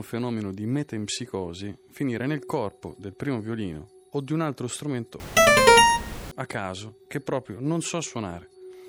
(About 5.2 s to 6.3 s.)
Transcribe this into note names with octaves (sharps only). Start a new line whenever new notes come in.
E5
D5
C5
A#4
A#5